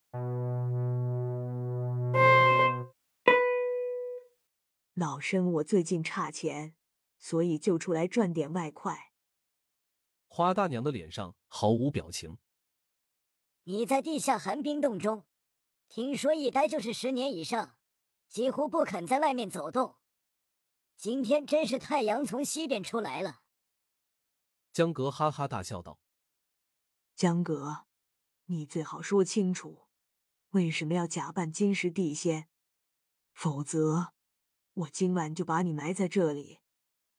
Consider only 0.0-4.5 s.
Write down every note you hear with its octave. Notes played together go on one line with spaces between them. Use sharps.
B2
C5
B4